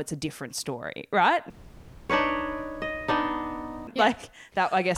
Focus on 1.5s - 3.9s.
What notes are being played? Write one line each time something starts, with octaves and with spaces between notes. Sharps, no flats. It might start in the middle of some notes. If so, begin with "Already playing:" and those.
D4 D#4 B4 C#5
D#5
B3 D4 D#4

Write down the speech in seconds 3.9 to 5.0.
Like that, I guess